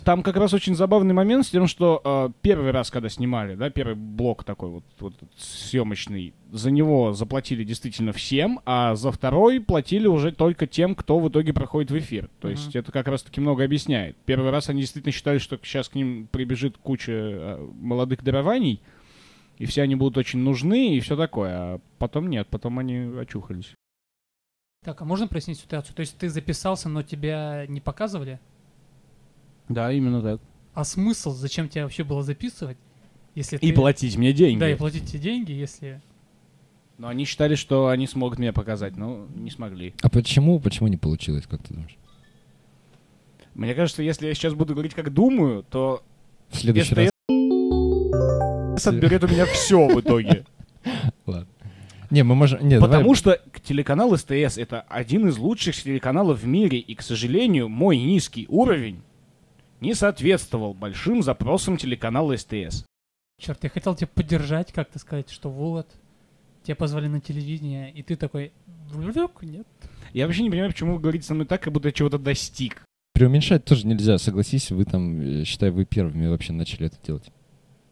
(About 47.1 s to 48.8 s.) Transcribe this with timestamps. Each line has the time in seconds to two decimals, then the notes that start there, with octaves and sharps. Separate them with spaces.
47.29 C4 A4
47.51 F#4
47.71 D2 F#4
47.92 G4
48.13 C3 D5
48.20 C5
48.29 D5
48.41 G5